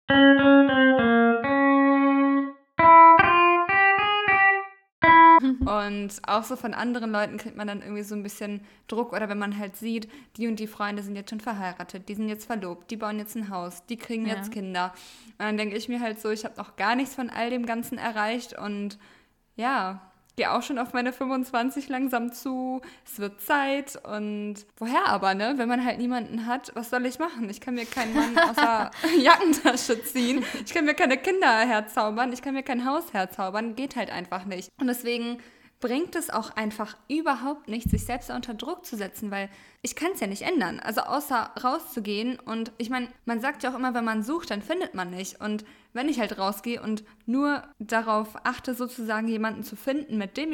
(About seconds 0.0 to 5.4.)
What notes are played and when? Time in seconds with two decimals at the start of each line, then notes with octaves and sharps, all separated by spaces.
0.10 C#4
0.39 C#4
0.69 C4
0.99 A#3
1.44 C#4
2.79 E4
3.19 G4
3.23 F4
3.69 G4
3.98 G#4
4.28 G4
5.04 E4